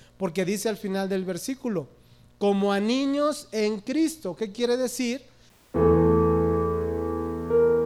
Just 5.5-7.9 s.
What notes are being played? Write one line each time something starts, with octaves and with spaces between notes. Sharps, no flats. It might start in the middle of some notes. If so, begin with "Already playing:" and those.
E2 E3 A3 A4
A#4